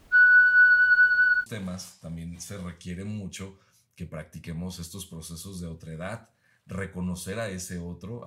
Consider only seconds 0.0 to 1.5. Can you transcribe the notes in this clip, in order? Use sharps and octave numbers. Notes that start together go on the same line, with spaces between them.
F#6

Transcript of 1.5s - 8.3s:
temas también se requiere mucho que practiquemos estos procesos de otredad, reconocer a ese otro,